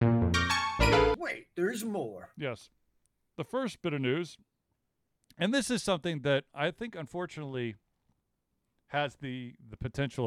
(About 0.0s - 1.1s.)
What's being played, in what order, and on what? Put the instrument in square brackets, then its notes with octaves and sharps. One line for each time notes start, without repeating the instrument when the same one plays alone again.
[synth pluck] A#2
F2
C#6 D6 F6 G6 A#6
G#5 A5 C#6 C#7
A1 D4 A#4 B5 D7 D#7
G#4 A4 B4 F5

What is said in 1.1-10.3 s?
wait, there's more. Yes. The first bit of news, and this is something that I think unfortunately has the the potential